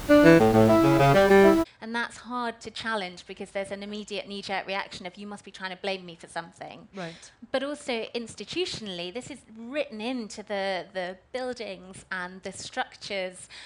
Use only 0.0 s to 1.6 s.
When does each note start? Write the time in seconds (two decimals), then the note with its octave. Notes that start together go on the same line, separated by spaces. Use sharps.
0.09 D4
0.24 E3
0.39 A2
0.54 A2
0.69 E4
0.83 C#3
0.99 C#3
1.14 G3
1.29 G3
1.43 E4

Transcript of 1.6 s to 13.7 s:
And that's hard to challenge because there's an immediate knee jerk reaction of you must be trying to blame me for something. Right. But also institutionally, this is written into the, the buildings and the structures